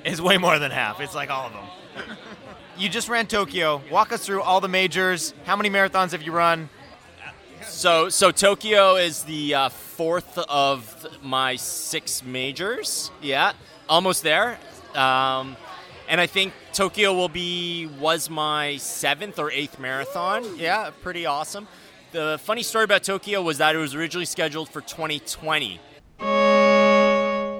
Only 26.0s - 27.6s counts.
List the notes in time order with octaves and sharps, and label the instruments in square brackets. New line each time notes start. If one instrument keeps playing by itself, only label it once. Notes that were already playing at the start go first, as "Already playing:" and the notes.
[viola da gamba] G#3 C#5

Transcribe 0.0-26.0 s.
It's way more than half. It's like all of them. you just ran Tokyo. Walk us through all the majors. How many marathons have you run? So, so Tokyo is the uh, fourth of my six majors. Yeah, almost there. Um, and I think Tokyo will be was my seventh or eighth marathon. Yeah, pretty awesome. The funny story about Tokyo was that it was originally scheduled for 2020.